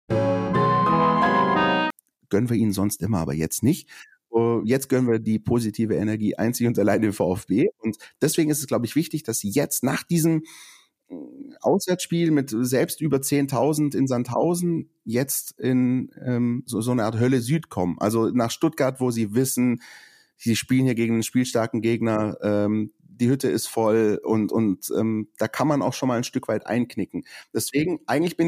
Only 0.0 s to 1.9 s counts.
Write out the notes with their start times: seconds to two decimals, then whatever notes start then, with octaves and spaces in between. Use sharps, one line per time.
0.10 A2 F#3 C#4
0.54 B2 D#3 F#3 G#4 C6 A6
0.86 E3 G#3 B3 D#6
1.22 C3 D#3 F#3 F5 B5 G#6
1.55 D#4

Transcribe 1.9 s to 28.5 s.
gönnen wir ihnen sonst immer, aber jetzt nicht. Uh, jetzt gönnen wir die positive Energie einzig und allein dem VfB. Und deswegen ist es, glaube ich, wichtig, dass sie jetzt nach diesem Auswärtsspiel mit selbst über 10.000 in Sandhausen jetzt in ähm, so, so eine Art Hölle Süd kommen. Also nach Stuttgart, wo sie wissen, sie spielen hier gegen einen spielstarken Gegner, ähm, die Hütte ist voll und, und ähm, da kann man auch schon mal ein Stück weit einknicken. Deswegen, eigentlich bin